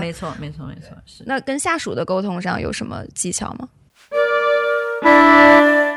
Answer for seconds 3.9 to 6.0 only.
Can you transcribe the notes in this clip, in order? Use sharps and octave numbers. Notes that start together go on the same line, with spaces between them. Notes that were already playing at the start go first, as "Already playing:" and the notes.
A#4 D5
D4 E4 D5 E5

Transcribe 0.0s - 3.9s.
没错，没错，没错，是。那跟下属的沟通上有什么技巧吗？